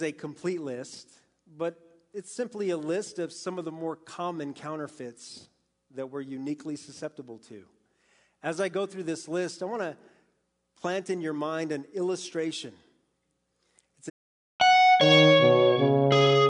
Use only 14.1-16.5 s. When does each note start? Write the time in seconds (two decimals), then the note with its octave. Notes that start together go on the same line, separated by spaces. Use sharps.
14.61 F#5
15.01 D#3 C#5
15.41 B2
15.79 C#3
16.12 G#4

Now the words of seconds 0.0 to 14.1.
a complete list, but it's simply a list of some of the more common counterfeits that we're uniquely susceptible to. As I go through this list, I want to plant in your mind an illustration. It's